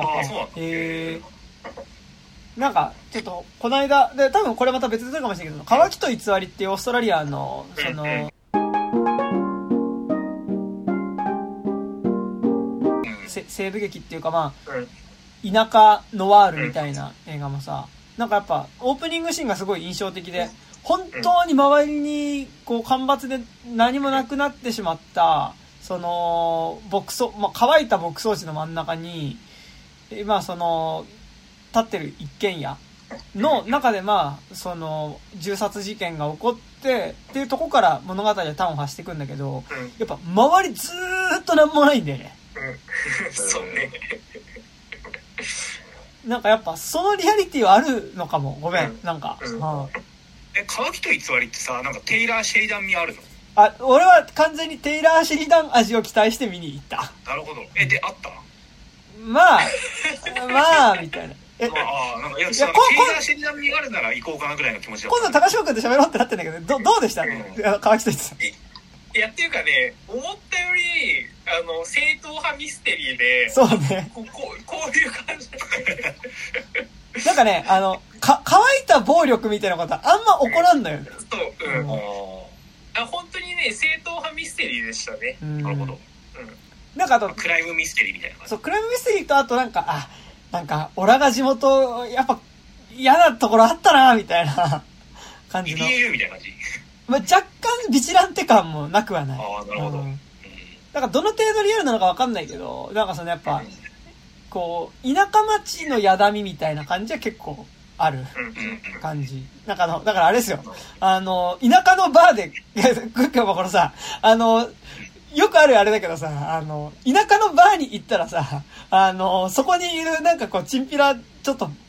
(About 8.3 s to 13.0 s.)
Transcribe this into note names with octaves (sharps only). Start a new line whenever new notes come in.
G#3 D#4 G4 G#5
G#5
A#3 F4
G#5
C#5
G3 C#4 F4
A#3 C#4 F4
G3 C4 D#4 D#5
G3 A#3 D#4 G4
G3 C#4 F4 F5
G#5
G#3 C#4 G4 G5
G#3 C#4 G4
G3 A#3 F4
A#3 C#4 G4
C4 D#4 G4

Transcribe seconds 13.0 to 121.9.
西部劇っていうかまあ、うん。田舎ノワールみたいな映画もさ、なんかやっぱ、オープニングシーンがすごい印象的で、本当に周りに、こう、干ばつで何もなくなってしまった、その、牧草、まあ、乾いた牧草地の真ん中に、えまあ、その、立ってる一軒家の中で、まあ、その、銃殺事件が起こって、っていうとこから物語は端を発していくんだけど、うん。やっぱ、周りずーっとなんもないんだよね。うん。そうね。なんかやっぱ、そのリアリティはあるのかも。ごめん。うんなんか。え、乾きと偽りってさ、なんかテイラー・シェリダン味あるの？あ、俺は完全にテイラー・シェリダン味を期待して見に行った。なるほど。え、で、あった？まあ、まあ、みたいな。え、まあ、ああ、なんか、いや、テイラー・シェリダン味があるなら行こうかなぐらいの気持ちだ。今度高島君と喋ろうってなってんだけど、ど、どうでした？うんいや川木と言ってた。いや、っていうかね、思ったより、あの、正統派ミステリーで、そうね。ここう、こういう感じだったなんかね、あの、か、乾いた暴力みたいなことはあんま起こらんのよね。そう、うん。うんああ本当にね、正統派ミステリーでしたね。うんあ、なるほど。。なんかあと、クライムミステリーみたいな感じ。そう、クライムミステリーとあとなんか、あ、なんか、オラが地元、やっぱ、嫌なところあったな、みたいな感じの。BBAU みたいな感じ。まあ、若干ビジランテ感もなくはない。ああ、なるほど。ううんん。なんかどの程度リアルなのかわかんないけど、なんかそのやっぱ、こう、田舎町のやだみみたいな感じは結構ある。感じ。なんかあの、だからあれですよ。あの、田舎のバーで、クッキーもこのさ、あの、よくあるあれだけどさ、あの、田舎のバーに行ったらさ、あの、そこにいるなんかこう、チンピラ、ちょっと、